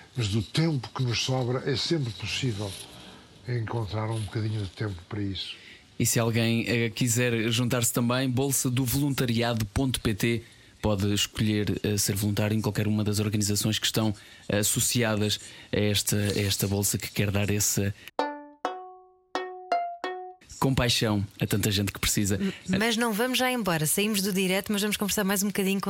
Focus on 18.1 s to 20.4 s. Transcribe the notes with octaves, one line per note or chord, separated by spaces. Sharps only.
D4
F#4
F#4
F5
F#4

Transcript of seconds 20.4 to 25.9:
compaixão a tanta gente que precisa. Mas não vamos já embora, saímos do direto, mas vamos conversar mais um bocadinho com